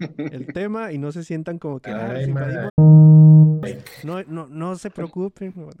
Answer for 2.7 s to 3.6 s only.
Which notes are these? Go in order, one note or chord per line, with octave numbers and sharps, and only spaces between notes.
D#3